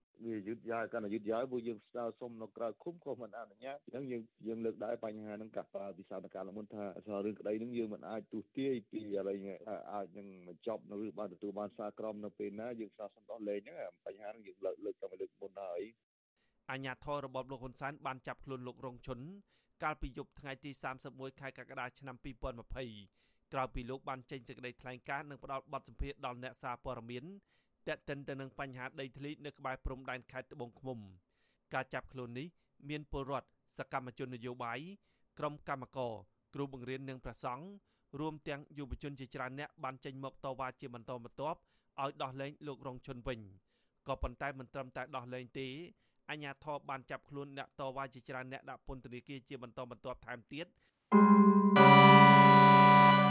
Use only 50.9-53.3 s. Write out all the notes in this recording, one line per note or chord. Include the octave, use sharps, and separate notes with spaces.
G3 G#3 C6
C#3 G3 D5 F#5 B5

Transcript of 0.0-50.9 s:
វាយឺតយ៉ាវកាន់តែយឺតយ៉ាវព្រោះយើងស្នើសុំនៅក្រៅឃុំក៏មិនអនុញ្ញាតអញ្ចឹងយើងយើងលើកដែរបញ្ហាហ្នឹងកាប់វិសាលការលមុនថារឿងក្តីហ្នឹងយើងមិនអាចទូទាយពីអ្វីអាចនឹងបញ្ចប់នៅឬបានទទួលបានសារក្រមនៅពេលណាយើងស្នើសុំដោះលែងហ្នឹងបញ្ហាហ្នឹងយើងលើកលើកទៅលើកមុនហើយអញ្ញាធររបបលោកហ៊ុនសែនបានចាប់ខ្លួនលោករងឈុនកាលពីយប់ថ្ងៃទី 31ខែកក្កដាឆ្នាំ 2020ក្រោយពីលោកបានចេញសេចក្តីថ្លែងការណ៍និងផ្ដល់បទសម្ភាសន៍ដល់អ្នកសារព័ត៌មាន ទាក់ទិនទៅនឹងបញ្ហាដីធ្លីនៅក្បែរព្រំដែនខេត្តត្បូងឃ្មុំការចាប់ខ្លួននេះមានពលរដ្ឋសកម្មជននយោបាយក្រុមកម្មករគ្រូបង្រៀននិងព្រះសង្ឃរួមទាំងយុវជនជាច្រើនអ្នកបានចេញមកតវ៉ាជាបន្តបន្ទាប់ឲ្យដោះលែងលោករងឈុនវិញក៏ប៉ុន្តែមិនត្រឹមតែដោះលែងទេអញ្ញាធរបានចាប់ខ្លួនអ្នកតវ៉ាជាច្រើនអ្នកដាក់ពន្ធនាគារជាបន្តបន្ទាប់ថែមទៀត